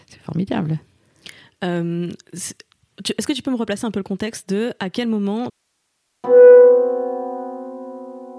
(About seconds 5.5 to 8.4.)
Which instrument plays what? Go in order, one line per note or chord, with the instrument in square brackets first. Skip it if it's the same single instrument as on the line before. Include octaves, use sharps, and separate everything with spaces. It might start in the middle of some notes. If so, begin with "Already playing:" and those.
[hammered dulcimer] B3 C4 F#4